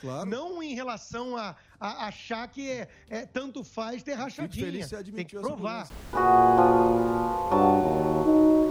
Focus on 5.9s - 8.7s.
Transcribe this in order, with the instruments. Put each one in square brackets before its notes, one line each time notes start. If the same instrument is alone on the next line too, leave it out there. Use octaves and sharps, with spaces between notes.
[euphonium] A#2 [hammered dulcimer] F#4 G#4 B4
[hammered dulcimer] F3
[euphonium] G2 [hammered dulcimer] F#3 A5
[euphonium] D#2
D#4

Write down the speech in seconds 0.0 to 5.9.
Claro. Não em relação a, a achar que é, é tanto faz ter rachadinha. feliz você Tem que provar.